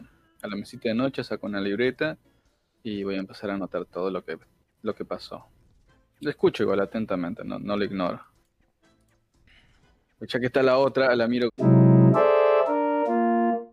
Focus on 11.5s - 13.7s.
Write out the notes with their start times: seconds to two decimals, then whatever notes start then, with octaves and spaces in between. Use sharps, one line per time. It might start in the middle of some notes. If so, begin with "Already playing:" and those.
11.60 C3 F#3 G#3 D#4 E4
12.15 G#4 A4 C5 D5 E5
12.67 D4 A#4
13.07 A#3 F4